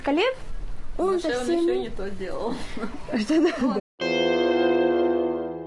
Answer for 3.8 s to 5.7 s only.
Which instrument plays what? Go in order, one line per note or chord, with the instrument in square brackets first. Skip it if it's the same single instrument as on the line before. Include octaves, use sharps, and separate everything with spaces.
[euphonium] E2 [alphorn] F4 [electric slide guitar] C5